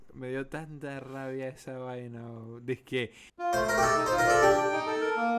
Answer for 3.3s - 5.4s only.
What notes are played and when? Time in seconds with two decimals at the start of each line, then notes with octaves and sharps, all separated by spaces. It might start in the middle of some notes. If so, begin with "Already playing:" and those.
3.39 F4
3.53 A3 C5
3.68 A3 A#4
3.78 G4
3.82 D#4 A4
3.97 D#4
4.06 C5
4.12 F4
4.18 A#4
4.27 A4 D5
4.42 D4 G4
4.57 G5
4.72 D#4
4.87 A4
5.01 A#4
5.17 A#3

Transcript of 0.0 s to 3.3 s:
me dio tanta rabia esa vaina. oh. De que,